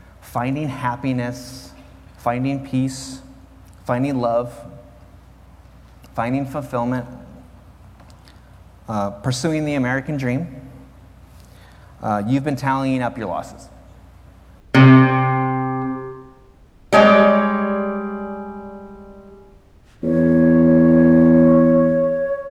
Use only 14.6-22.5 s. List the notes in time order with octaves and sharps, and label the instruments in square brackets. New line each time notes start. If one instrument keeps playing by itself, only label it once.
[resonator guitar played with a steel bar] C3
G3 G#3 C#5 D5
[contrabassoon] E2 [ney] C#5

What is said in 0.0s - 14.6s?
finding happiness, finding peace, finding love, finding fulfillment, uh, pursuing the American dream, uh, you've been tallying up your losses.